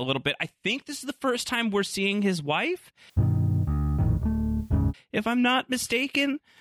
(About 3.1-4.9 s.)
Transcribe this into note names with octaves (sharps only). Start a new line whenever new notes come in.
G2 B2 D3 D#3
D2
A#1 F2 A2 D#3
D1 A3
F#1 D#2 G#2 C#3